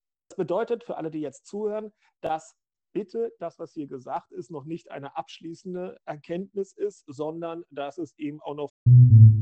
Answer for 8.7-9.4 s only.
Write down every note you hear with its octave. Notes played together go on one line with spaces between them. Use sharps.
B2
A2